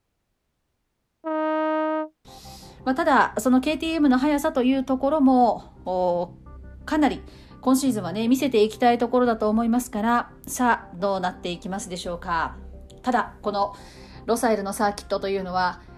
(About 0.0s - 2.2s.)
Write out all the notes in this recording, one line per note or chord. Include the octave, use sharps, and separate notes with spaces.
D#4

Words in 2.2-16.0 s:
まあ、ただ、その KTM の速さというところも、かなり今シーズンはね、見せていきたいところだと思いますから、さあ、どうなっていきますでしょうか。ただこのロサイルのサーキットというのは、